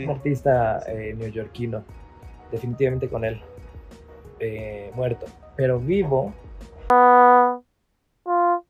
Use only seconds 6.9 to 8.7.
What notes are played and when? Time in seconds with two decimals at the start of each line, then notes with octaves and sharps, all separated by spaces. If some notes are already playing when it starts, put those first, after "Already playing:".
Already playing: B3
8.28 F4